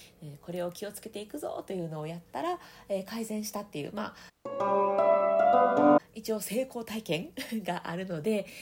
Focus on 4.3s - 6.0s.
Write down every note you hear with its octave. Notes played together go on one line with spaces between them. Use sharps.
C#5
G3
E5
F5
B3
D3